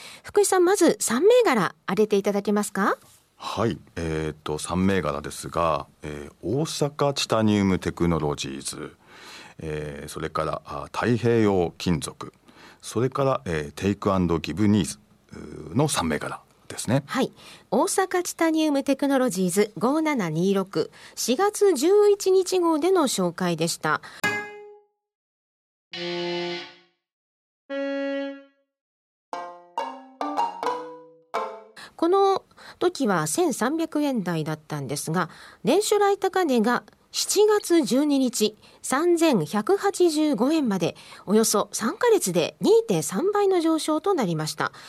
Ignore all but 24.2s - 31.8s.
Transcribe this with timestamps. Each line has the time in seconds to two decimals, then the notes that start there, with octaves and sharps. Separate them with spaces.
24.24 G#4
25.94 F3 D4 F#4
27.70 C#4
29.33 F3
29.78 C4 C#5 A#5
30.21 D4 D5 G5
30.37 F#3 G#5 A#5
30.63 D#3 B4
31.34 G#3 A3 C5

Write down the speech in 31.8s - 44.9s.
この 時は1300円台だったんですが、年初来高値が7月12日、3185円まで、およそ3ヶ月で2.3倍の上昇となりました。